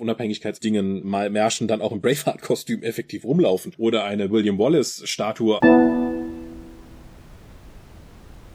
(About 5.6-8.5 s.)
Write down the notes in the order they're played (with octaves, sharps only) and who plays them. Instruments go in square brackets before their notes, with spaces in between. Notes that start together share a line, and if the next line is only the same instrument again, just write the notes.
[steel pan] B3 E4 A5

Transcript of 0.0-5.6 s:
Unabhängigkeitsdingen mal Märschen dann auch im Braveheart-Kostüm effektiv rumlaufen oder eine William Wallace-Statue